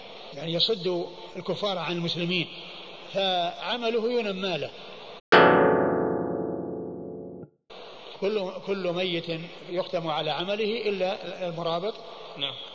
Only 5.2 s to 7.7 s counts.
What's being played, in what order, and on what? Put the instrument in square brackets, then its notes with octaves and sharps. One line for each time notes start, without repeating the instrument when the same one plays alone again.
[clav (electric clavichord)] F2 A2 C#3 E3 F#3 D4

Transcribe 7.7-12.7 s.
كل كل ميت يختم على عمله إلا المرابط. نعم.